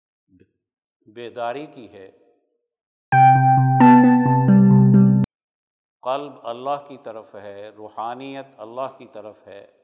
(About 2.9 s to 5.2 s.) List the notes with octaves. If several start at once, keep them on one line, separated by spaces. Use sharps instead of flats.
C3 G5
C3
C3
B3 A5
B3
C3
G3
C3
G3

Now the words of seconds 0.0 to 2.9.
بیداری کی ہے،